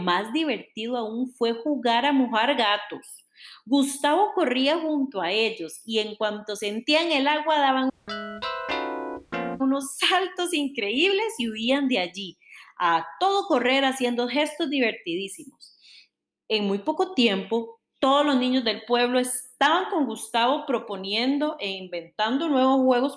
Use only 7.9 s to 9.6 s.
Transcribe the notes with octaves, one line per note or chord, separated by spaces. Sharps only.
G#3 E5 F#6
B4 C5 E5 E6 F#6
C#4 D#4 F4 F#4 A4 B4
F3 A#3 B3 C#4 F4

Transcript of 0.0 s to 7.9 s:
más divertido aún fue jugar a mojar gatos. Gustavo corría junto a ellos y en cuanto sentían el agua daban